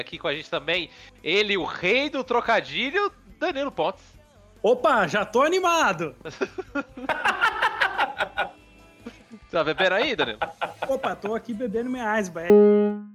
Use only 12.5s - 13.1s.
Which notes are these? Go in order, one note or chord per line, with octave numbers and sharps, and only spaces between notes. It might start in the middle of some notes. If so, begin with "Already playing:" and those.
Already playing: G#3